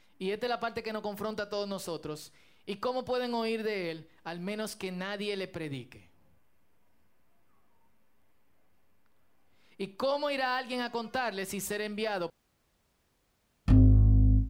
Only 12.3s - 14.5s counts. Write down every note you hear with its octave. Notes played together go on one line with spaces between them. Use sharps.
G#1 C4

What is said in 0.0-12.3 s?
Y esta es la parte que nos confronta a todos nosotros. ¿Y cómo pueden oír de Él al menos que nadie le predique? ¿Y cómo irá alguien a contarles y ser enviado?